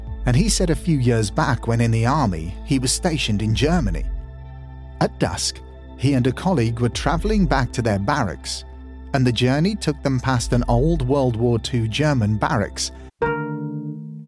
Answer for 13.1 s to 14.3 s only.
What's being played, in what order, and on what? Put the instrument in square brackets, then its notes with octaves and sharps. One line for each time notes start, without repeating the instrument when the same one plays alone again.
[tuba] D3 [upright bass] D#3 A3 [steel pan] A#4